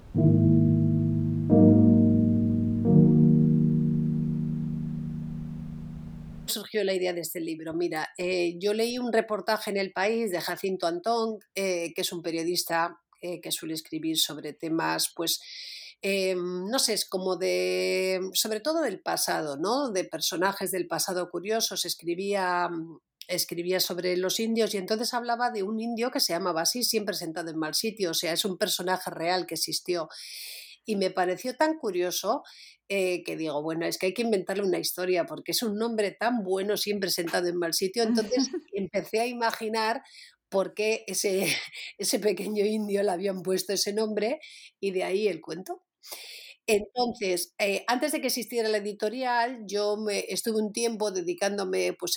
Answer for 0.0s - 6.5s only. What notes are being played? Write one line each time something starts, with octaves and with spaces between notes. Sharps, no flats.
G#2 D#3 A#3 E4
G#2 F#3 A#3 D#4
D#3 F#3 A#3